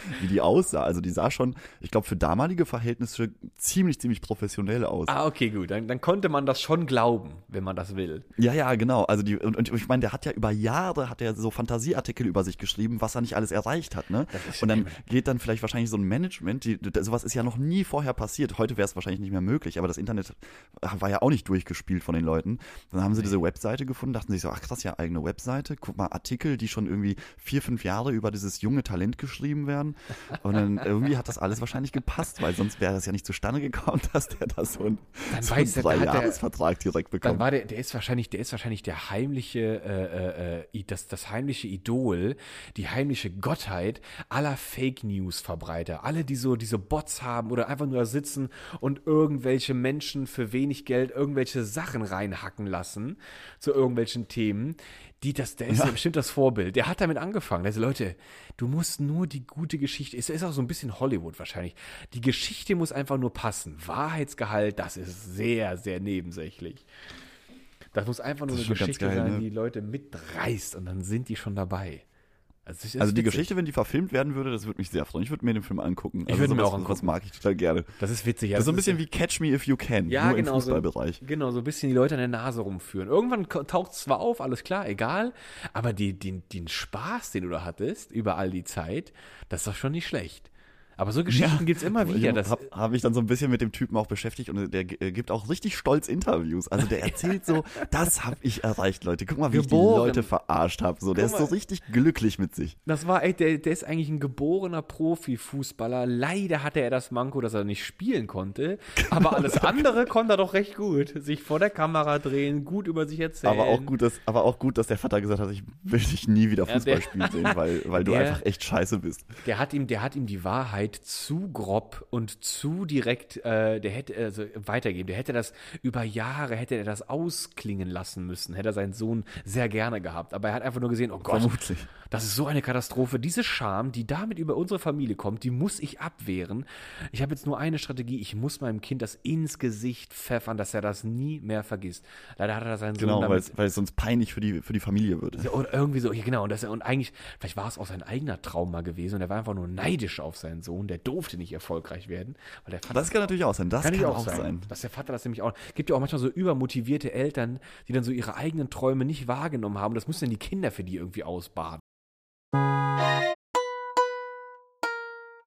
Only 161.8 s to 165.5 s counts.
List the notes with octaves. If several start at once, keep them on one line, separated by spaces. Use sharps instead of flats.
C#3 G#4 B4
F4 D#5 A#6
B4
B4
A#4